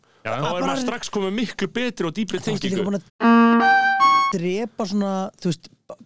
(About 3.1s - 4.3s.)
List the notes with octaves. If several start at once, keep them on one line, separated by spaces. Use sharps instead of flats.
A#3
G5
C#6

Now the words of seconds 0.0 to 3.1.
Já. þá er maður strax komið miklu betri og dýpri þá ertu líka tengingu búin að